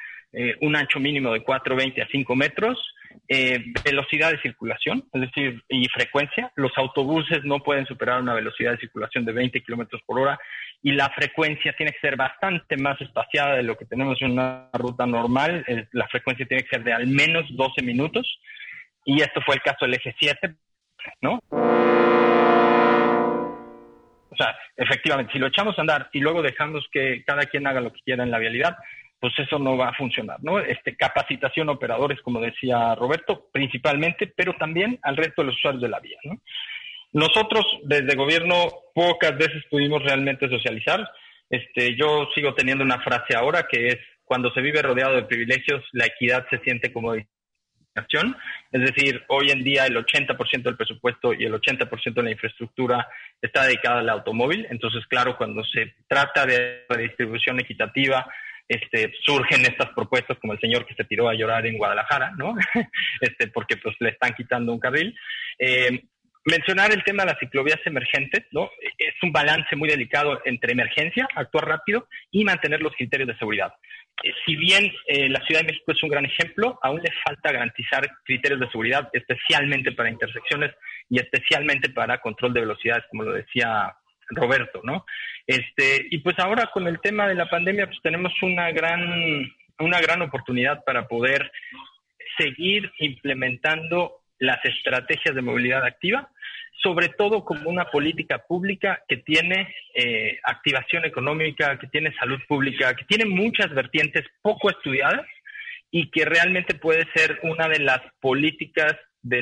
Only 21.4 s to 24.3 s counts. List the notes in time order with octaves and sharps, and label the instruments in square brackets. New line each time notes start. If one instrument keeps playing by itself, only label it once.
[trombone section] F2 D3 A#3 B3 F4 B4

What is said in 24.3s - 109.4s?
O sea, efectivamente, si lo echamos a andar y luego dejamos que cada quien haga lo que quiera en la vialidad, pues eso no va a funcionar, ¿no? Este, capacitación operadores, como decía Roberto, principalmente, pero también al resto de los usuarios de la vía, ¿no? Nosotros, desde gobierno, pocas veces pudimos realmente socializar. Este, yo sigo teniendo una frase ahora que es, cuando se vive rodeado de privilegios, la equidad se siente como discriminación. Es decir, hoy en día el 80% del presupuesto y el 80% de la infraestructura está dedicada al automóvil. Entonces, claro, cuando se trata de distribución equitativa, este, surgen estas propuestas como el señor que se tiró a llorar en Guadalajara, ¿no? este, porque pues le están quitando un carril. Eh, mencionar el tema de las ciclovías emergentes, ¿no? Es un balance muy delicado entre emergencia, actuar rápido y mantener los criterios de seguridad. Eh, si bien eh, la Ciudad de México es un gran ejemplo, aún le falta garantizar criterios de seguridad, especialmente para intersecciones y especialmente para control de velocidades, como lo decía Roberto, ¿no? Este, y pues ahora con el tema de la pandemia, pues tenemos una gran, una gran oportunidad para poder seguir implementando las estrategias de movilidad activa, sobre todo como una política pública que tiene eh, activación económica, que tiene salud pública, que tiene muchas vertientes poco estudiadas y que realmente puede ser una de las políticas de